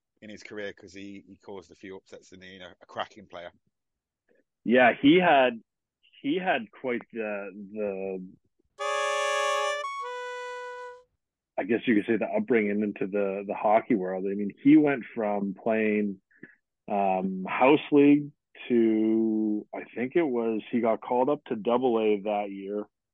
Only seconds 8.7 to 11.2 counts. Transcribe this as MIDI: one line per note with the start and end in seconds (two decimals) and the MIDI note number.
8.81 9.79 68
8.81 9.79 73
8.81 9.79 74
9.84 10.03 85
10.03 10.96 71